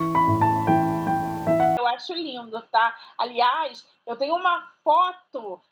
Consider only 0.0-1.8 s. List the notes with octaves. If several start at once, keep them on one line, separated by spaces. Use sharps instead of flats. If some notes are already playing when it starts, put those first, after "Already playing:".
Already playing: E3 C#6
B5
A2
A5
E3 G5
E3 G5
E3 E5
F#5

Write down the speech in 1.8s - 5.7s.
Eu acho lindo, tá? Aliás, eu tenho uma foto.